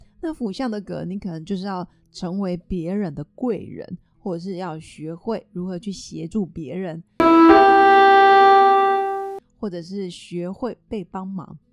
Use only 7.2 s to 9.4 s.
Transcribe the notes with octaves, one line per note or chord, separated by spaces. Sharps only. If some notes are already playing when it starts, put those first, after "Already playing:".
Already playing: E4
G4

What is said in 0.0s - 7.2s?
那辅相的格，你可能就是要成为别人的贵人，或者是要学会如何去协助别人，